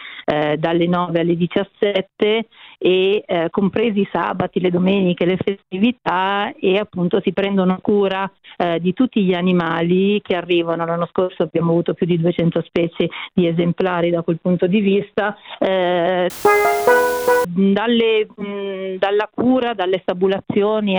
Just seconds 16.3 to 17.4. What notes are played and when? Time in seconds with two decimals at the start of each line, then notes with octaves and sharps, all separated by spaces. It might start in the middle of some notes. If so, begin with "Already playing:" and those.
16.45 G#4
16.65 F5
16.87 B4
17.28 B4